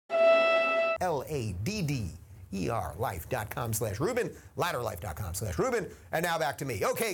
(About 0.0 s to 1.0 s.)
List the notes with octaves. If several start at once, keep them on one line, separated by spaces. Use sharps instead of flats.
E5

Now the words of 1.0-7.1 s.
L-A-D-D. life.com slash Rubin, ladderlife.com slash Rubin. And now back to me. Okay,